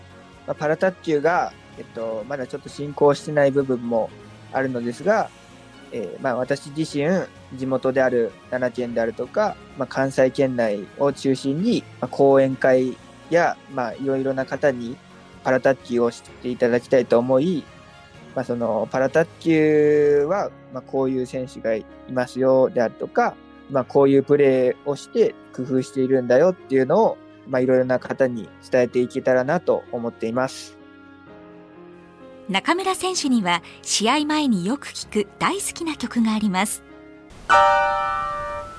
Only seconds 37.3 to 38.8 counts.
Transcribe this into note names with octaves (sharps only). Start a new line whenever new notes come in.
D5 G5 A#5 D6 E6 F#6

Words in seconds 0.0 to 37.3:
パラ卓球が、えっと、まだちょっと進行してない部分もあるのですが、えー、まあ、私自身地元である奈良県であるとか、まあ、関西圏内を中心に、まあ、講演会や、まあ、いろいろな方にパラ卓球をしていただきたいと思い、まあ、そのパラ卓球は、まあ、こういう選手がいますよであるとか、まあ、こういうプレーをして工夫しているんだよっていうのを、まあ、いろいろな方に伝えていけたらなと思っています。中村選手には試合前によく聞く大好きな曲があります。